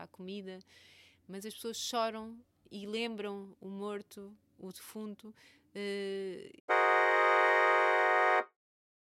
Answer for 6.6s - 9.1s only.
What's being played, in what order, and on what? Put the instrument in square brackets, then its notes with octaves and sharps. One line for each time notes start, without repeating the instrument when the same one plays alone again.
[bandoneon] F#4 G#4 A#4 C5 D#5 F#5